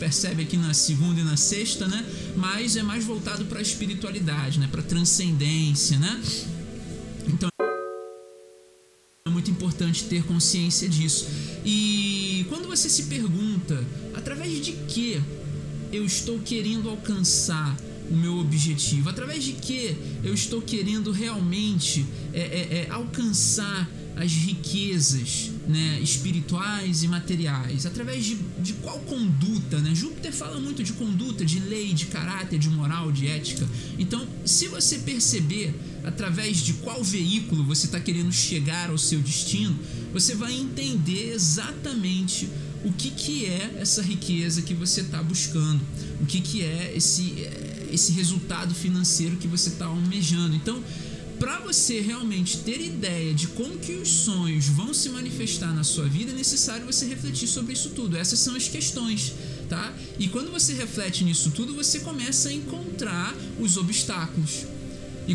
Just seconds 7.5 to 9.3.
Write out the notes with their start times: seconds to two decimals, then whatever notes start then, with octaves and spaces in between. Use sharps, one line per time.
7.59 F#4 A4 C#5 F#5